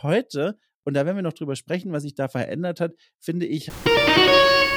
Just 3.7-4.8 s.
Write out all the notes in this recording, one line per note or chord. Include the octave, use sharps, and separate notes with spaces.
A#4
D5
D#4
F#4
C#5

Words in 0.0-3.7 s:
Heute und da werden wir noch drüber sprechen, was sich da verändert hat, finde ich,